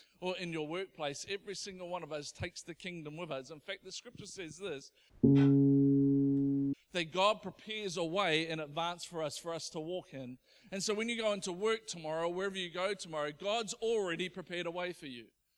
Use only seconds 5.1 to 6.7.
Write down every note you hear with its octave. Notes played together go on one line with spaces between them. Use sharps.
C#3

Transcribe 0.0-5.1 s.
or in your workplace. Every single one of us takes the kingdom with us. In fact, the scripture says this